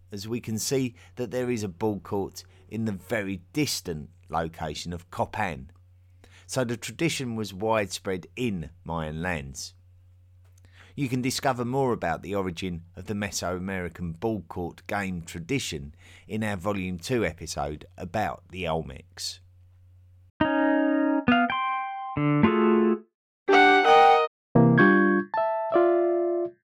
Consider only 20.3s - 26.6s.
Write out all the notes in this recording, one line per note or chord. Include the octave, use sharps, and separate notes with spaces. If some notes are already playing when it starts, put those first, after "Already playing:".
C#4 D#4
B3 F5
G5 C6
D3
A3 F4 F#4 G#4 A4
D4 G4 F#5
A#4 D#5 F#5 G5
C3 E3 A#3
G3 D4 F4 C#6 G6 G#6
E5 A5
F4 D5 E5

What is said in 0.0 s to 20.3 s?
as we can see that there is a ball court in the very distant location of Copan, so the tradition was widespread in Mayan lands. You can discover more about the origin of the Mesoamerican ball court game tradition in our Volume 2 episode about the Olmecs.